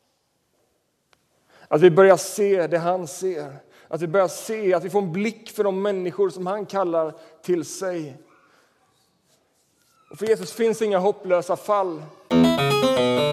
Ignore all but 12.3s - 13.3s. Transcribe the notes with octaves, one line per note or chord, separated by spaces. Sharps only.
E2
E4
C#3
G#4
C4
B2
D3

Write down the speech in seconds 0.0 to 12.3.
Att vi börjar se det han ser, att vi börjar se, att vi får en blick för de människor som han kallar till sig. Och för Jesus finns inga hopplösa fall.